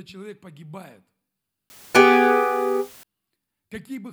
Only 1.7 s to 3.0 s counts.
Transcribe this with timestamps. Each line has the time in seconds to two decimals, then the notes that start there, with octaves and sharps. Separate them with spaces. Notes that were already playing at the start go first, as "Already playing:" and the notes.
1.95 B3 G4 G#4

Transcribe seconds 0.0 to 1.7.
человек погибает.